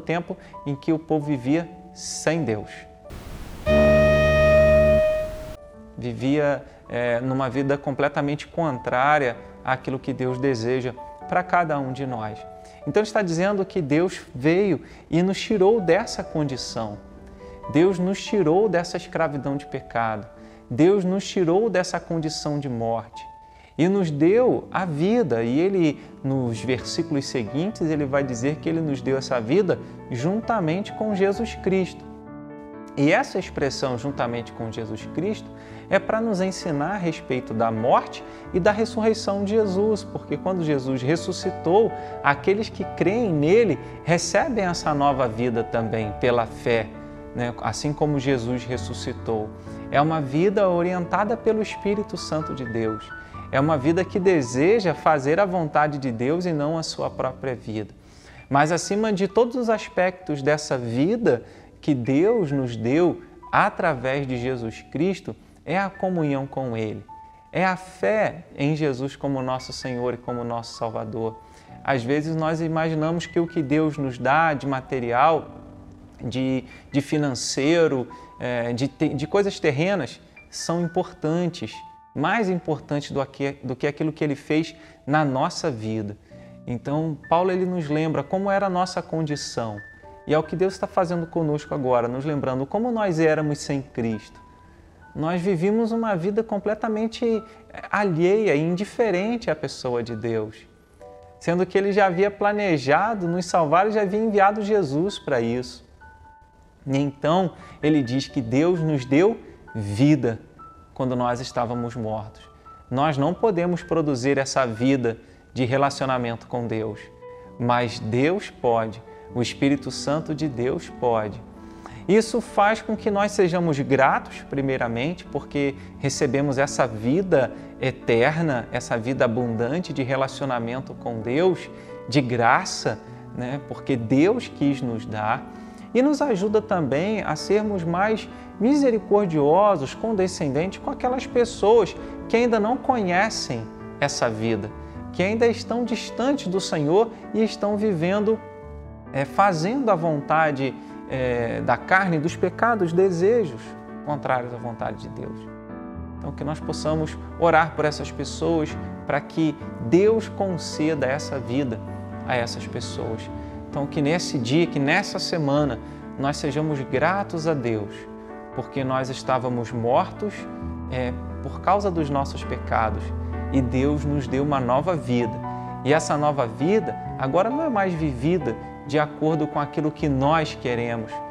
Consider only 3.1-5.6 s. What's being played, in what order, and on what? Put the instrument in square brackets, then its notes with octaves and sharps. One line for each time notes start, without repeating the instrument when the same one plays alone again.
[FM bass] D2 [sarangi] D#5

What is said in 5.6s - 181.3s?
vivia é, numa vida completamente contrária àquilo que Deus deseja para cada um de nós. Então está dizendo que Deus veio e nos tirou dessa condição. Deus nos tirou dessa escravidão de pecado. Deus nos tirou dessa condição de morte e nos deu a vida. E ele, nos versículos seguintes, ele vai dizer que ele nos deu essa vida juntamente com Jesus Cristo. E essa expressão, juntamente com Jesus Cristo, é para nos ensinar a respeito da morte e da ressurreição de Jesus, porque quando Jesus ressuscitou, aqueles que creem nele recebem essa nova vida também pela fé, né? assim como Jesus ressuscitou. É uma vida orientada pelo Espírito Santo de Deus. É uma vida que deseja fazer a vontade de Deus e não a sua própria vida. Mas acima de todos os aspectos dessa vida que Deus nos deu através de Jesus Cristo, é a comunhão com Ele. É a fé em Jesus como nosso Senhor e como nosso Salvador. Às vezes nós imaginamos que o que Deus nos dá de material, de, de financeiro, é, de, de coisas terrenas, são importantes mais importante do que, do que aquilo que ele fez na nossa vida. Então, Paulo ele nos lembra como era a nossa condição. E é o que Deus está fazendo conosco agora, nos lembrando como nós éramos sem Cristo. Nós vivíamos uma vida completamente alheia e indiferente à pessoa de Deus, sendo que Ele já havia planejado nos salvar e já havia enviado Jesus para isso. E então ele diz que Deus nos deu vida quando nós estávamos mortos. Nós não podemos produzir essa vida de relacionamento com Deus, mas Deus pode, o Espírito Santo de Deus pode. Isso faz com que nós sejamos gratos, primeiramente, porque recebemos essa vida eterna, essa vida abundante de relacionamento com Deus, de graça, né? porque Deus quis nos dar e nos ajuda também a sermos mais misericordiosos, condescendentes com aquelas pessoas que ainda não conhecem essa vida, que ainda estão distantes do Senhor e estão vivendo, é, fazendo a vontade é, da carne, dos pecados, desejos contrários à vontade de Deus. Então, que nós possamos orar por essas pessoas para que Deus conceda essa vida a essas pessoas. Então, que nesse dia, que nessa semana, nós sejamos gratos a Deus, porque nós estávamos mortos é, por causa dos nossos pecados e Deus nos deu uma nova vida. E essa nova vida agora não é mais vivida de acordo com aquilo que nós queremos,